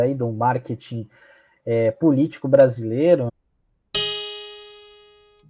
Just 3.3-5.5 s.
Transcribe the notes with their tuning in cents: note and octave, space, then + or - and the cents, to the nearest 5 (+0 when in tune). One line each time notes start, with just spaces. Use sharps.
G#4 +0 D#5 +20